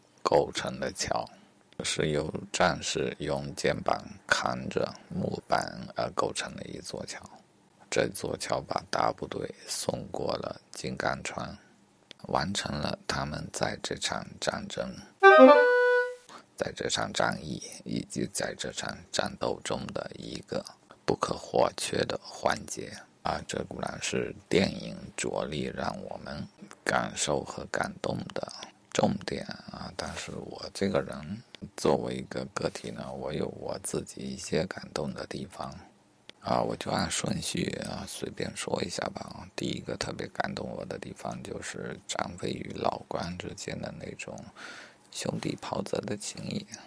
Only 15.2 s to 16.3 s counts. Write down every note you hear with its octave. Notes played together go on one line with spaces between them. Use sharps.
G4
D#5
C4
D4
B4